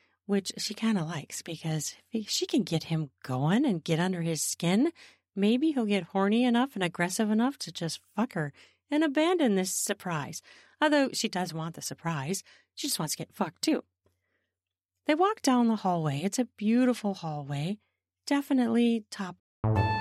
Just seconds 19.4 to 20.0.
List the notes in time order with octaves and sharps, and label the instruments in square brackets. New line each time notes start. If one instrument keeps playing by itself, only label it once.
[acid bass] A2
[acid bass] G2 [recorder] A5